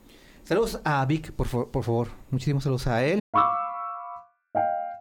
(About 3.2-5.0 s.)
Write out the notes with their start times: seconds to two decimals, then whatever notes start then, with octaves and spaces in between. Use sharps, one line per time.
3.34 F5 B5 C#6 D6 E6
4.55 D#5 F5 G5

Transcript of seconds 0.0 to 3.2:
Saludos a Vic, por, fa- por favor. Muchísimos saludos a él.